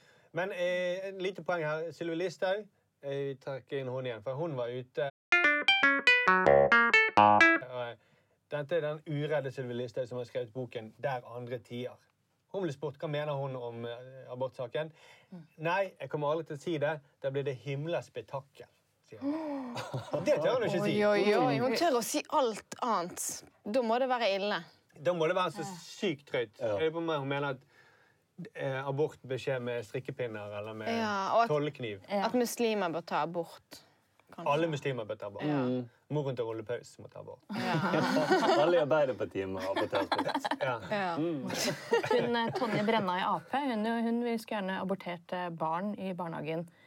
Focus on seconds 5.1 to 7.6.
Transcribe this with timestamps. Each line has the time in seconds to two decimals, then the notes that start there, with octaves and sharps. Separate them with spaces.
5.32 F4
5.44 D4
5.68 G5
5.83 C#4
6.07 B4
6.28 F#3
6.46 C#2
6.72 A#3
6.94 A4
7.17 G#2
7.41 E4